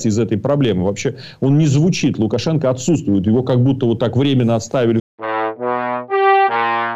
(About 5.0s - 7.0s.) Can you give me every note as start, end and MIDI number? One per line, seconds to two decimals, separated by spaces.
5.19 5.46 45
5.58 5.99 47
6.10 6.44 67
6.49 6.94 46